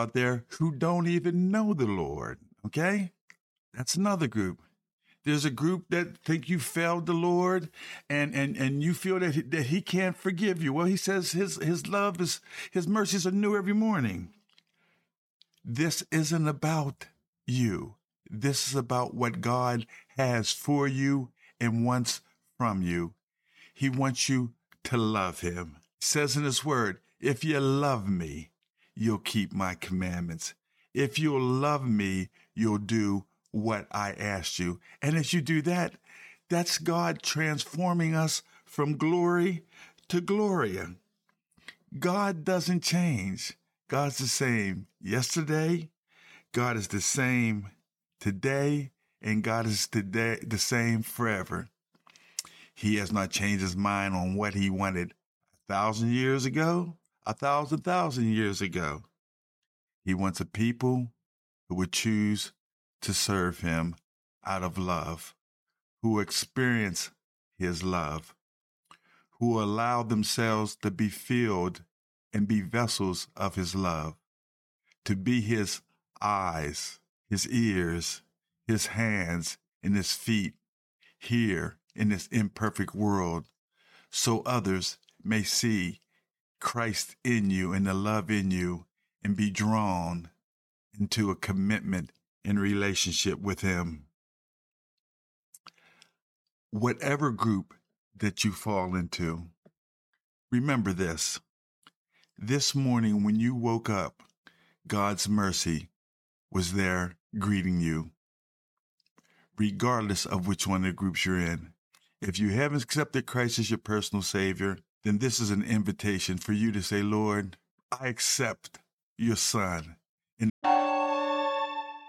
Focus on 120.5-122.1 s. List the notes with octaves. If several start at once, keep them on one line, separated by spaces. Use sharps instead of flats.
D4 C#5 F#5 G5 A5 A#5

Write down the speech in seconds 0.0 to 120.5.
out there who don't even know the Lord. Okay. That's another group. There's a group that think you failed the Lord and, and, and you feel that, he, that he can't forgive you. Well, he says his, his love is, his mercies are new every morning. This isn't about you. This is about what God has for you and wants from you. He wants you to love him. He says in his word, if you love me, you'll keep my commandments. If you'll love me, you'll do what I asked you. And as you do that, that's God transforming us from glory to gloria. God doesn't change. God's the same yesterday. God is the same today and God is today the same forever. He has not changed his mind on what he wanted a thousand years ago, a thousand thousand years ago. He wants a people who would choose to serve him out of love, who experience his love, who allow themselves to be filled and be vessels of his love, to be his eyes, his ears, his hands, and his feet here in this imperfect world, so others may see Christ in you and the love in you and be drawn into a commitment in relationship with him. Whatever group that you fall into, remember this. This morning when you woke up, God's mercy was there greeting you, regardless of which one of the groups you're in. If you haven't accepted Christ as your personal Savior, then this is an invitation for you to say, Lord, I accept your Son in